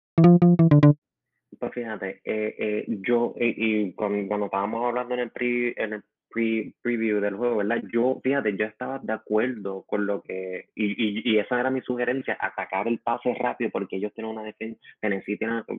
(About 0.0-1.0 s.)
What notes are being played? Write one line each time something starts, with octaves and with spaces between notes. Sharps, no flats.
E3
F3
F3
E3
D3
D3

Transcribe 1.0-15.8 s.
Pues fíjate, eh, eh, yo, eh, y cuando, estábamos hablando en el, pre, en el pre, preview del juego, ¿verdad? Yo, fíjate, yo estaba de acuerdo con lo que, y, y, y esa era mi sugerencia, atacar el pase rápido, porque ellos tienen una defensa, Tennessee tiene